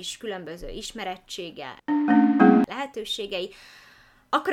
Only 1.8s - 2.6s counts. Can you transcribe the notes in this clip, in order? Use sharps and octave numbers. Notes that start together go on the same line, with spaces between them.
D4
A3 C#4 D4
G3 A3 A#3 C4 E4 G#4